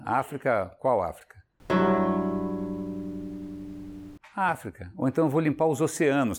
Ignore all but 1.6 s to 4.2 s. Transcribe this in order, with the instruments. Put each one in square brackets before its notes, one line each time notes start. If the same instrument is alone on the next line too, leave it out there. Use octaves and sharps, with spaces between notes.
[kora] G2 F#3 E4